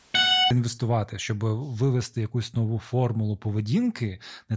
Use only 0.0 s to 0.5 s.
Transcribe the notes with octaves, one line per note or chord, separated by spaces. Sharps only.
F#5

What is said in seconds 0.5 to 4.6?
інвестувати, щоб вивести якусь нову формулу поведінки, не